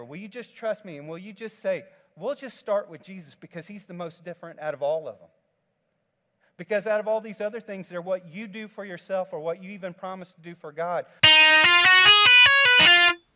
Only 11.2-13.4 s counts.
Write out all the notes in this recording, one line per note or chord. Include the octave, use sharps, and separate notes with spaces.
D#4
F4
F#4
G#4
B4
C#5
B4
D#4
F4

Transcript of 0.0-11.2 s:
Will you just trust me and will you just say, we'll just start with Jesus because he's the most different out of all of them? Because out of all these other things, they're what you do for yourself or what you even promise to do for God.